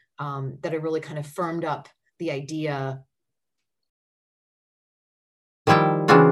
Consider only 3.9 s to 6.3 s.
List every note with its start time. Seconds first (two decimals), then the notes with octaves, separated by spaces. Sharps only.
5.67 D#3 F3 G3 E4 G5 A5
6.08 C#3 E3 C4 D4 F4 F#4